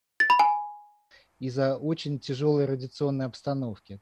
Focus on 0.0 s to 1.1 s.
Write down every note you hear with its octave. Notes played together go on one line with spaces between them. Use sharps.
A6
B5
G#5